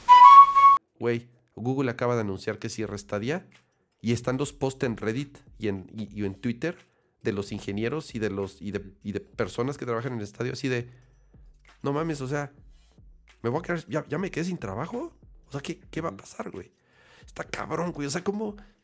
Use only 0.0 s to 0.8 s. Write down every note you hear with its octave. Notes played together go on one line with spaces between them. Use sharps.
B5
C#6
C#6